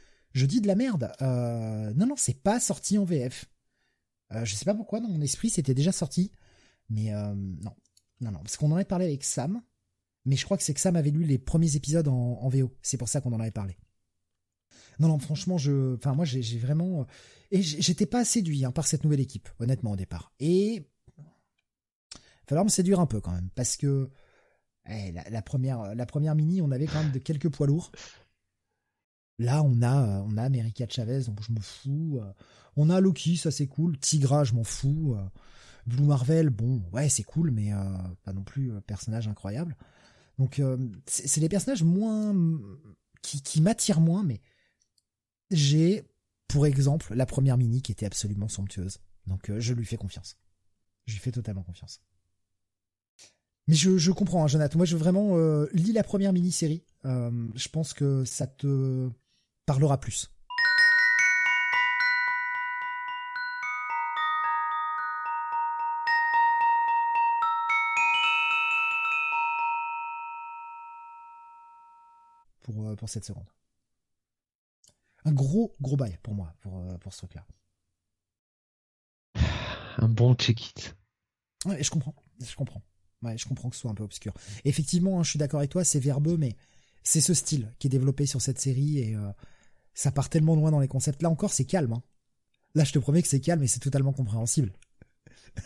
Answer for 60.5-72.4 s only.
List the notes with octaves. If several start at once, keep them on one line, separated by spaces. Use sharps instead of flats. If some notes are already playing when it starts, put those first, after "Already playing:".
Already playing: B5
A#6
F#6
A#6
F#6
B6
F#6 C#7
B5 C#7
B5 B6
F#6 B6
B5
B5
B5
B5
F#6
D#6 C#7
A#5 B6
D#6 A#6
A#5 G#6
D#6
F#6
A#5
A#5
A#5
A#5 A#6
A#5
A#5
A#5
A#5
E6
E6 C#7
A#5 D#7
F#7
E6 E7
E6 E7
E7
E6
E7
E6
D#7
A#5
A#5